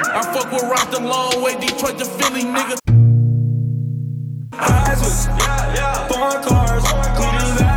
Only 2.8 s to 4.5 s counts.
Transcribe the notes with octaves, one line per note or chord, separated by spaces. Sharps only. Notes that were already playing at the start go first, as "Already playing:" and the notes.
A#2 D3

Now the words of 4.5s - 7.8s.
Eyes with foreign cars, we the bad